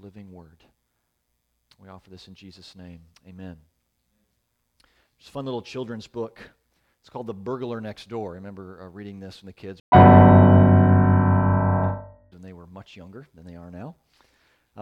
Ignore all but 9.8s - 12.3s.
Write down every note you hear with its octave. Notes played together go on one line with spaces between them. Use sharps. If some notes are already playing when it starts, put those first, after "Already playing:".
G1 F#2 F#5 B5